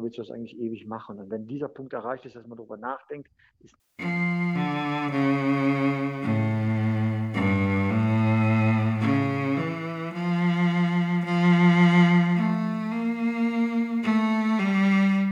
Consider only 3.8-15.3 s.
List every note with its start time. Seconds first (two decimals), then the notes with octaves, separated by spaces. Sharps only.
3.99 F3
4.55 D3
5.11 C#3
6.22 A2
7.34 G2
7.90 A2
9.01 C#3
9.57 E3
10.12 F3
11.25 F3
12.35 A3
12.91 A#3
14.03 A3
14.59 G3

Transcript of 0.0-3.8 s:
willst du das eigentlich ewig machen? Und wenn dieser Punkt erreicht ist, dass man darüber nachdenkt, ist